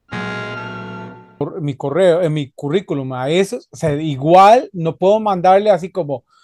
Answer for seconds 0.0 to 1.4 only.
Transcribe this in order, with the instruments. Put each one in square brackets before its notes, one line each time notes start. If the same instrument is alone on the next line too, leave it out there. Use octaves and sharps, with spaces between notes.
[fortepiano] B1 [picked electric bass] A#2 F#3 [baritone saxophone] G#3 [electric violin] F6
[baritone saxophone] A3